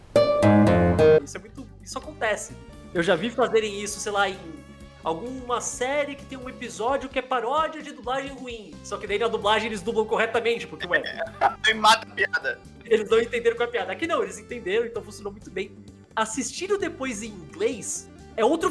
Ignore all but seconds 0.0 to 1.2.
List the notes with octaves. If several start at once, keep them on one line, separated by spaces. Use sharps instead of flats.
D5
G#2
F2
D#3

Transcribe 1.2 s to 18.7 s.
Isso é muito. Isso acontece. Eu já vi fazerem isso, sei lá, em alguma série que tem um episódio que é paródia de dublagem ruim. Só que daí na dublagem eles dublam corretamente, porque, ué, Aí mata a piada. eles não entenderam qual é a piada. Aqui não, eles entenderam, então funcionou muito bem. Assistindo depois em inglês é outro